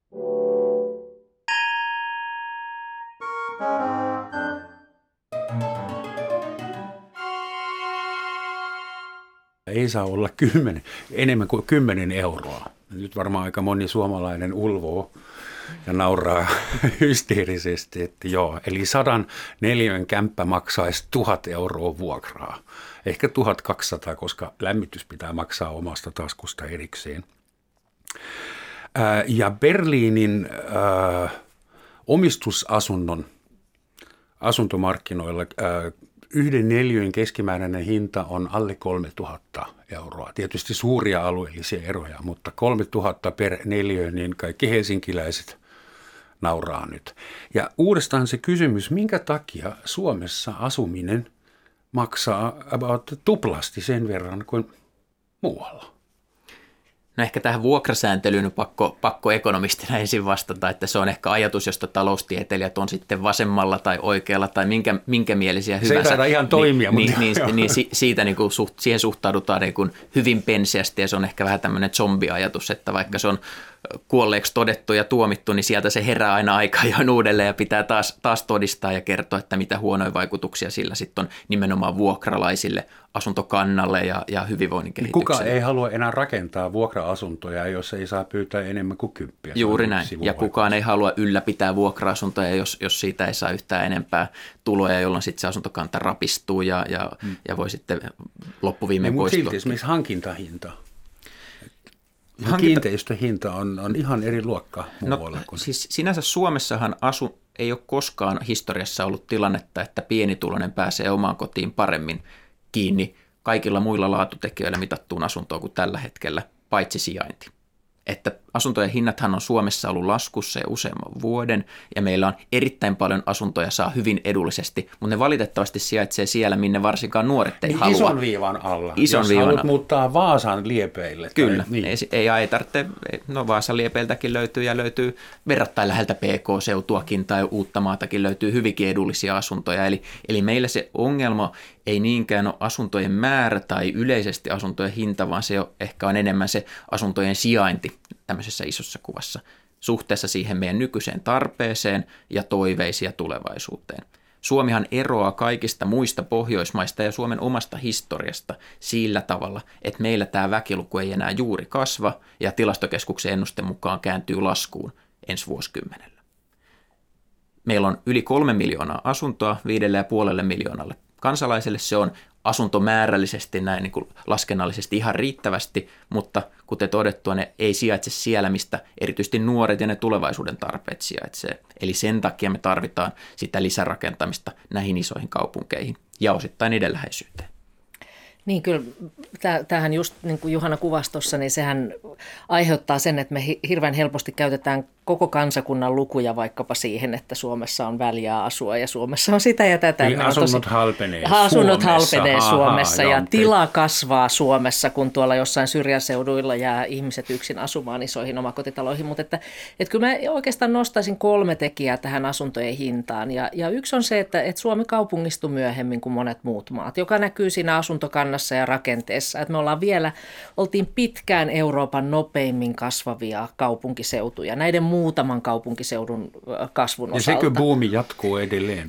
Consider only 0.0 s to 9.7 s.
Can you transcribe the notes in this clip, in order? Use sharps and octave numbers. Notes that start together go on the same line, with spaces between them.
D2 F#3 A3 G4 B4
A#5 G#6 A#6 D#7 F7 G7
A#4 C#6
G#3 C#4
G#2 C4
F2 D4 G6
D#5
A#2
A4
G2
C#4
G#4
D5
F4
D#4
F#4
G3
F#4 C6 F6